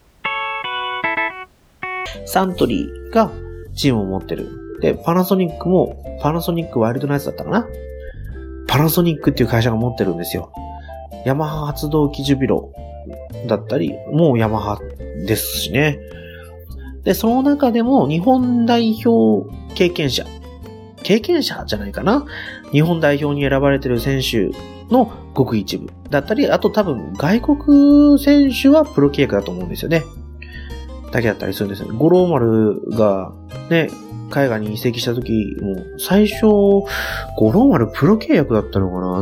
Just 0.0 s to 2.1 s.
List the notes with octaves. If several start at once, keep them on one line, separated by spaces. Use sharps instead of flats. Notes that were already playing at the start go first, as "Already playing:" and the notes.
A4 C#5
F#4 B4
E4 A4
E4 A4
F#4
F#4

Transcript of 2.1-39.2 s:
サントリーがチームを持ってる。で、パナソニックも、パナソニックワイルドナイツだったかな？パナソニックっていう会社が持ってるんですよ。ヤマハ発動機ジュビロだったり、もうヤマハですしね。で、その中でも日本代表経験者、経験者じゃないかな？日本代表に選ばれてる選手のごく一部だったり、あと多分外国選手はプロ契約だと思うんですよね。だけだったりするんですよね。五郎丸がね、海外に移籍した時も、最初、五郎丸プロ契約だったのかな？